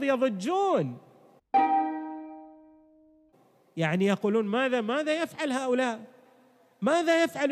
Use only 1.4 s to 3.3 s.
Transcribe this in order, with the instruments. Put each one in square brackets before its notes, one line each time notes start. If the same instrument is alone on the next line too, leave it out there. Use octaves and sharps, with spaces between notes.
[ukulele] D#4 G#4 G5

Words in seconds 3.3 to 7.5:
يعني يقولون ماذا ماذا يفعل هؤلاء؟ ماذا يفعل